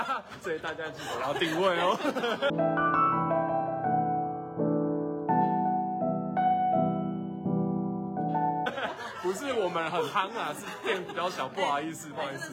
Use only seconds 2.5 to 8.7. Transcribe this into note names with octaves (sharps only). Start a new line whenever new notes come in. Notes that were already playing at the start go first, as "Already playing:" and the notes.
Already playing: E3 A3 D4
E5 G5
D6 F#6
C#6 E6
E3 A3 D4 G5 B5
E5 G5
E5 G5
E5 G5
E3 A3 D4 F#5
E3 A3 D4
E3 G3 B3 F#5 A5
F#5
E3 G3 B3 E5
F#5
E3 G3 B3 E5
E3 G3 B3
E3 A3 D4 F#5
F#5 A5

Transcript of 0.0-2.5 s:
所以大家记得要定位哦。